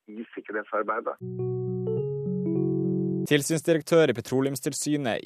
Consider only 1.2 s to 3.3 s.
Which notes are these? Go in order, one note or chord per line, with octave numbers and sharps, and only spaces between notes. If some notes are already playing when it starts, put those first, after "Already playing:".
Already playing: B2 F#3 F#4
B2 F#4
F#3
A4
C#3 G#4
F#3
E4
C#3 F#4
F#3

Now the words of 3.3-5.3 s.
Tilsynsdirektør i Petroleumstilsynet